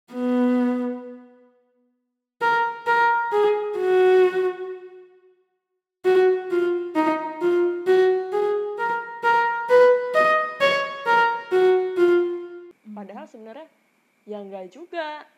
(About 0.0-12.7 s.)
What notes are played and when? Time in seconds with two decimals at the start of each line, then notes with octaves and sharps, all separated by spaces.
0.13 B3
2.41 A#4
2.87 A#4
3.32 G#4
3.77 F#4
6.05 F#4
6.51 F4
6.95 D#4
7.41 F4
7.87 F#4
8.32 G#4
8.78 A#4
9.24 A#4
9.69 B4
10.14 D#5
10.60 C#5
11.06 A#4
11.52 F#4
11.97 F4